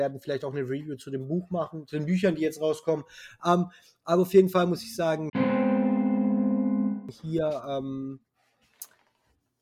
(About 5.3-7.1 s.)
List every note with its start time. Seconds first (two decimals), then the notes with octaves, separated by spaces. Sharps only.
5.35 G#3 B3 C4 C5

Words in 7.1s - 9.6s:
hier, ähm,